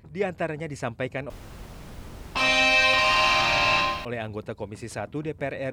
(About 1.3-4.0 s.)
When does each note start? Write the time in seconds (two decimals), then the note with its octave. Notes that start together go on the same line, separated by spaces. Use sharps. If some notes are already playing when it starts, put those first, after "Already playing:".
2.37 C4 D#5 G5
2.93 D4 F4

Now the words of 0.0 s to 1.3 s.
di antaranya disampaikan